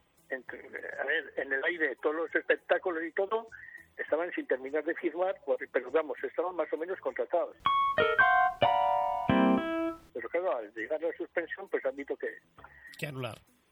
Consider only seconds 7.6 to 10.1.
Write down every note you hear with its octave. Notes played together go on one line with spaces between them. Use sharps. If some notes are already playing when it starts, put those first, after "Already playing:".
C#6
A4 A#4 D#5
F5 F#5 C6 C#6 G6
D5 F5 F#5 A#5 B5
G3 A#3 C4 E4
E4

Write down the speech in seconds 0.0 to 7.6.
entre- a ver, en el aire, todos los espectáculos y todo estaban sin terminar de firmar, pero vamos, estaban más o menos contratados.